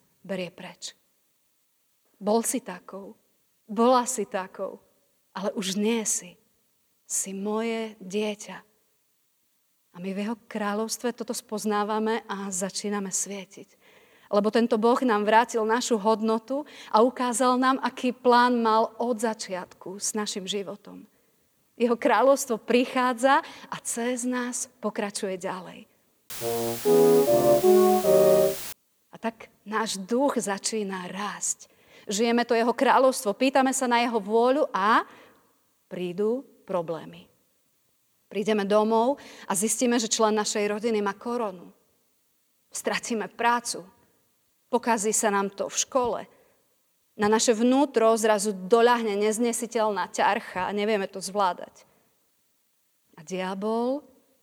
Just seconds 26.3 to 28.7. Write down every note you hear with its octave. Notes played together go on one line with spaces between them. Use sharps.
A#2
E3 B3 C#4 G#4
D2 C3 F4 D5
G#3 F#4
D#2 F#3 G4 C#5 D#5